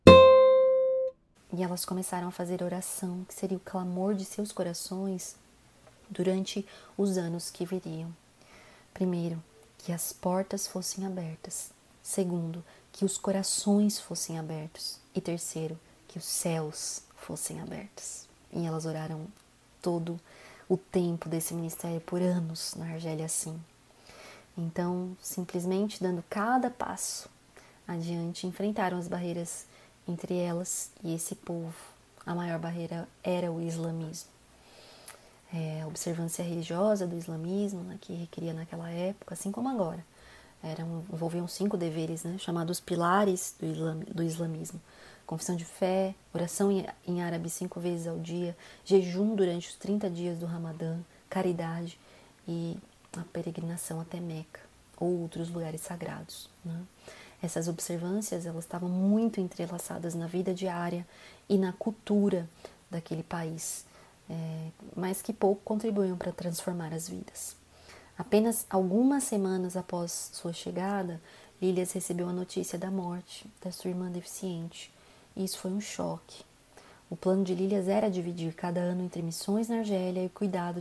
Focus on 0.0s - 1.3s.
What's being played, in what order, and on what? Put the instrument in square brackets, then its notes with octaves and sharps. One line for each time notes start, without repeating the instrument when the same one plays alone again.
[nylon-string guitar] C5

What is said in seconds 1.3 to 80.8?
e elas começaram a fazer oração, que seria o clamor de seus corações durante os anos que viriam. Primeiro, que as portas fossem abertas. Segundo, que os corações fossem abertos. E terceiro, que os céus fossem abertos. E elas oraram todo o tempo desse ministério por anos na Argélia assim. Então, simplesmente dando cada passo adiante, enfrentaram as barreiras entre elas e esse povo. A maior barreira era o islamismo. É, a observância religiosa do islamismo, né, que requeria naquela época, assim como agora, eram, envolviam cinco deveres, né, chamados pilares do, islam, do islamismo. Confissão de fé, oração em, em árabe cinco vezes ao dia, jejum durante os 30 dias do Ramadã, caridade e a peregrinação até Meca, ou outros lugares sagrados. Né? Essas observâncias elas estavam muito entrelaçadas na vida diária e na cultura daquele país, é, mas que pouco contribuíam para transformar as vidas. Apenas algumas semanas após sua chegada, Lilias recebeu a notícia da morte da sua irmã deficiente. E isso foi um choque. O plano de Lilias era dividir cada ano entre missões na Argélia e o cuidado